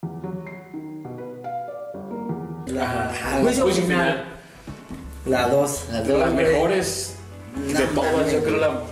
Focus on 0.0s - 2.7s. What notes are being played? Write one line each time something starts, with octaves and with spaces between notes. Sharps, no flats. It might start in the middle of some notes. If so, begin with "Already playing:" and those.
E2
F#3
C7
D#3
B2
B4
F5
D5
G1
A#3
E2